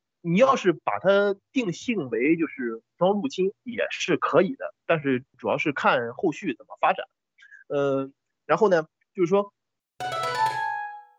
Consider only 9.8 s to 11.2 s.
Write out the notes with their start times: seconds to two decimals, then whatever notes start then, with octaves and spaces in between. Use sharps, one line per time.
10.00 F#5
10.12 E5
10.23 B4
10.35 A5
10.46 G#5